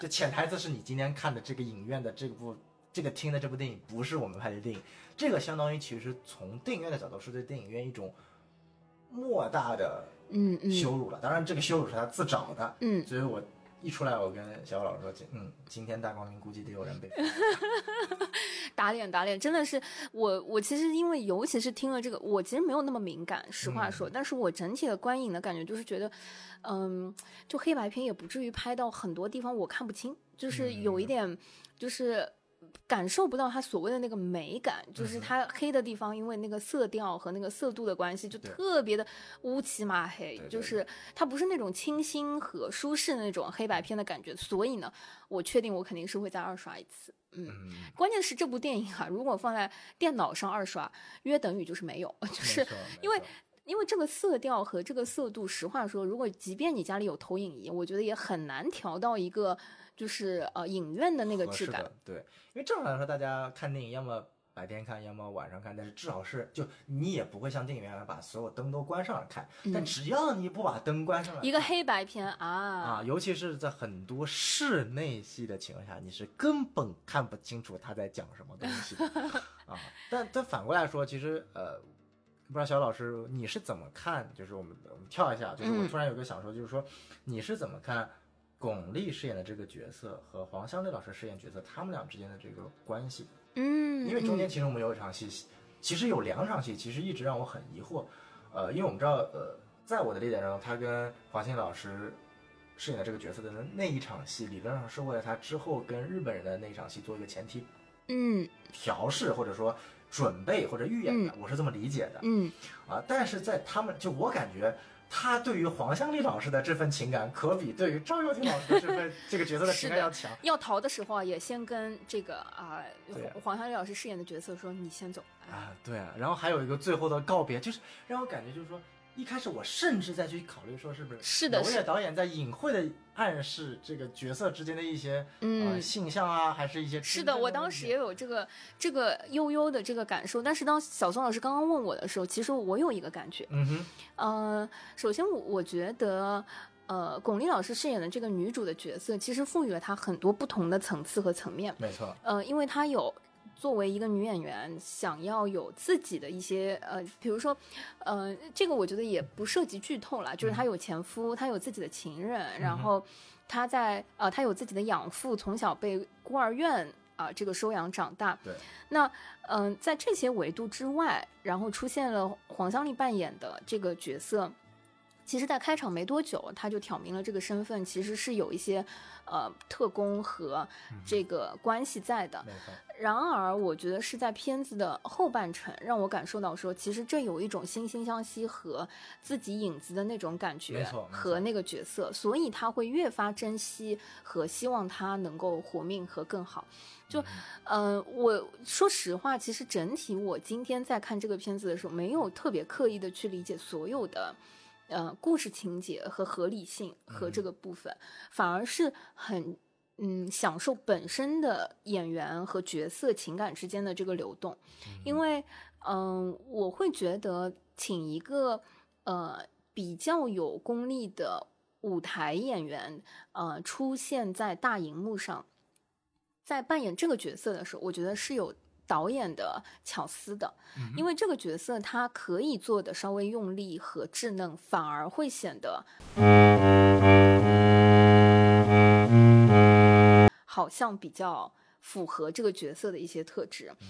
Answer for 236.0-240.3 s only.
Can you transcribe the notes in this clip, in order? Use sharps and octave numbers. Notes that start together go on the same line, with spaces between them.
G#2
G2
G2
G#2
G#2
A#2
G#2